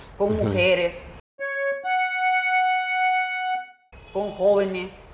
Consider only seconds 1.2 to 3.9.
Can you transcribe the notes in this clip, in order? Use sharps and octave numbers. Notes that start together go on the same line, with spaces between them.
C#5
F#5